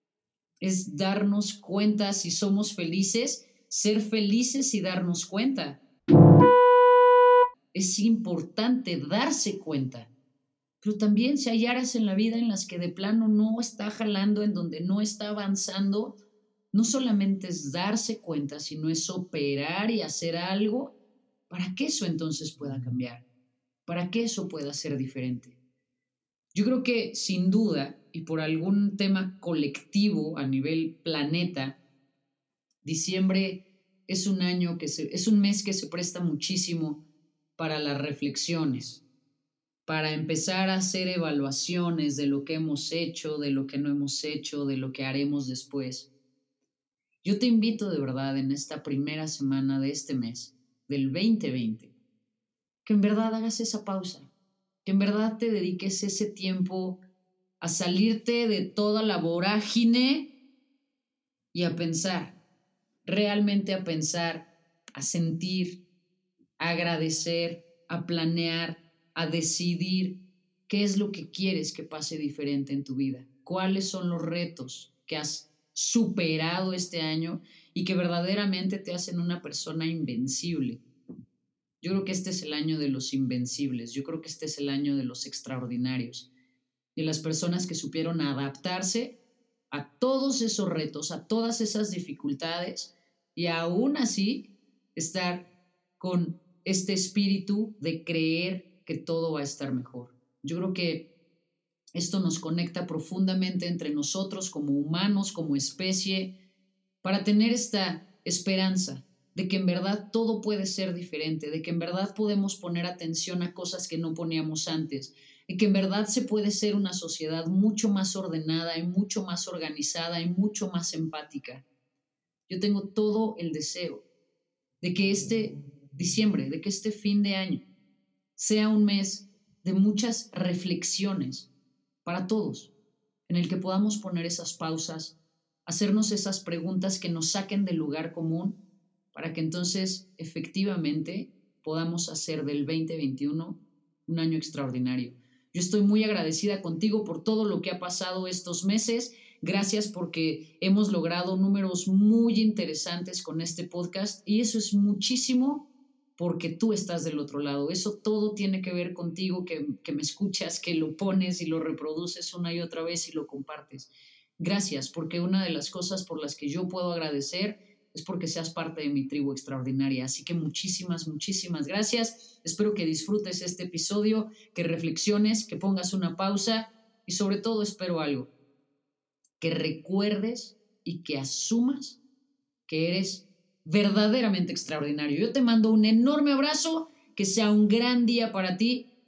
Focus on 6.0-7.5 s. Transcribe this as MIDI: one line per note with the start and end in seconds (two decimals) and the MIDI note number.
6.10 6.40 45
6.10 6.40 50
6.10 6.40 52
6.10 6.40 53
6.40 7.42 71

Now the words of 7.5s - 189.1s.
Es importante darse cuenta. Pero también si hay áreas en la vida en las que de plano no está jalando, en donde no está avanzando, no solamente es darse cuenta, sino es operar y hacer algo para que eso entonces pueda cambiar, para que eso pueda ser diferente. Yo creo que sin duda y por algún tema colectivo a nivel planeta, diciembre es un año que es un mes que se presta muchísimo para las reflexiones, para empezar a hacer evaluaciones de lo que hemos hecho, de lo que no hemos hecho, de lo que haremos después. Yo te invito de verdad en esta primera semana de este mes, del 2020, que en verdad hagas esa pausa, que en verdad te dediques ese tiempo a salirte de toda la vorágine y a pensar, realmente a pensar, a sentir, a agradecer, a planear, a decidir qué es lo que quieres que pase diferente en tu vida, cuáles son los retos que has superado este año y que verdaderamente te hacen una persona invencible. Yo creo que este es el año de los invencibles, yo creo que este es el año de los extraordinarios y las personas que supieron adaptarse a todos esos retos, a todas esas dificultades y aún así estar con este espíritu de creer que todo va a estar mejor. Yo creo que esto nos conecta profundamente entre nosotros como humanos, como especie, para tener esta esperanza de que en verdad todo puede ser diferente, de que en verdad podemos poner atención a cosas que no poníamos antes, y que en verdad se puede ser una sociedad mucho más ordenada y mucho más organizada y mucho más empática. Yo tengo todo el deseo de que este diciembre, de que este fin de año sea un mes de muchas reflexiones para todos, en el que podamos poner esas pausas, hacernos esas preguntas que nos saquen del lugar común, para que entonces efectivamente podamos hacer del 2021 un año extraordinario. Yo estoy muy agradecida contigo por todo lo que ha pasado estos meses. Gracias porque hemos logrado números muy interesantes con este podcast y eso es muchísimo porque tú estás del otro lado. Eso todo tiene que ver contigo, que, me escuchas, que lo pones y lo reproduces una y otra vez y lo compartes. Gracias, porque una de las cosas por las que yo puedo agradecer es porque seas parte de mi tribu extraordinaria. Así que muchísimas, muchísimas gracias. Espero que disfrutes este episodio, que reflexiones, que pongas una pausa y sobre todo espero algo, que recuerdes y que asumas que eres verdaderamente extraordinario. Yo te mando un enorme abrazo, que sea un gran día para ti